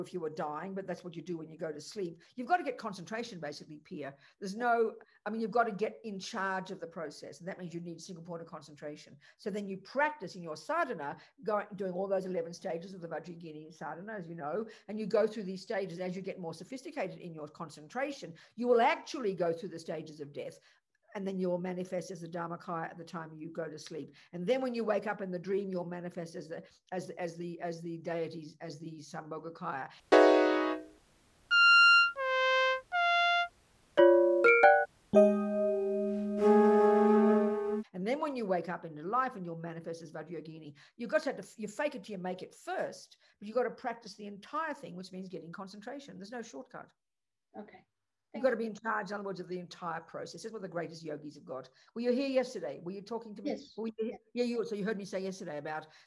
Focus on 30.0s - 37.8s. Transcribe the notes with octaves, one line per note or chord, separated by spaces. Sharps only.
D#4 F#4 G#4 B4 C#5 E5
F6
C5
F5
F4 C#5 D5
A#4 F6 C#7 D7
D5 F#5 G5 F#6
G#3 G4 D#5
A3 G#4